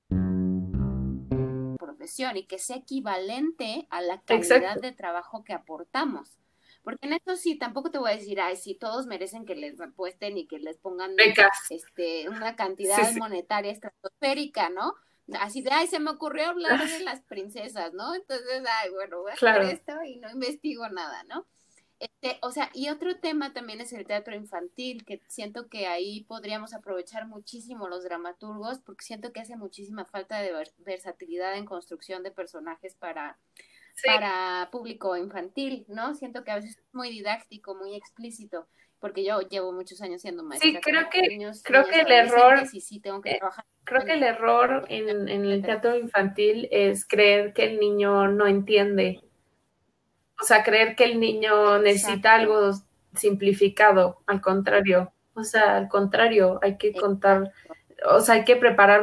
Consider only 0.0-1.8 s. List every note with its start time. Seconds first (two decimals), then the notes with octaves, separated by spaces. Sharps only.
0.11 F#2
0.74 C2
1.31 C3